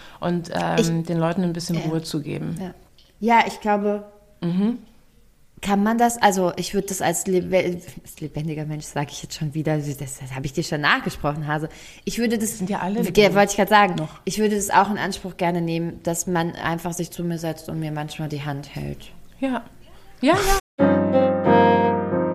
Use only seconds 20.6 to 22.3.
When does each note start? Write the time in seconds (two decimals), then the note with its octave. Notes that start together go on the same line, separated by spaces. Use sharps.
20.79 G2 F3 C4 C#4 D#4
21.13 C4
21.45 G2 F3 A#3 C4 D#4
22.12 F3 C4 D#4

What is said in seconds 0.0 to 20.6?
und ähm, Ich- den Leuten ein bisschen Ruhe zu geben. Ja, ja ich glaube, kann man das, also ich würde das als, als lebendiger Mensch, sage ich jetzt schon wieder, das, das habe ich dir schon nachgesprochen, Hase. Ich würde das, Sind ja alle Ge- wollte ich gerade sagen, ich würde das auch in Anspruch gerne nehmen, dass man einfach sich zu mir setzt und mir manchmal die Hand hält. Ja. Ja,